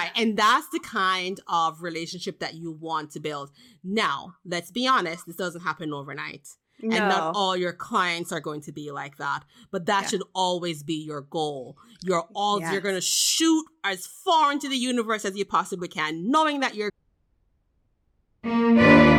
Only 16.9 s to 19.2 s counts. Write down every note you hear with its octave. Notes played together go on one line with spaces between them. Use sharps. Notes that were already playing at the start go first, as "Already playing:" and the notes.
A#3
D#2 D4 F4 B4 D5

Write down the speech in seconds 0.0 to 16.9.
Right. And that's the kind of relationship that you want to build. Now, let's be honest, this doesn't happen overnight. No. And not all your clients are going to be like that. But that Yeah. should always be your goal. You're all Yes. you're gonna shoot as far into the universe as you possibly can, knowing that you're